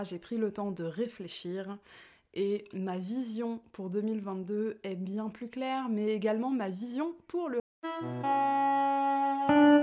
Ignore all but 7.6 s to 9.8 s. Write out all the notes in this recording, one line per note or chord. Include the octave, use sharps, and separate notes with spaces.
E4
B2
C#4
D4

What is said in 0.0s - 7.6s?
J'ai pris le temps de réfléchir. Et ma vision pour 2022 est bien plus claire, mais également ma vision pour le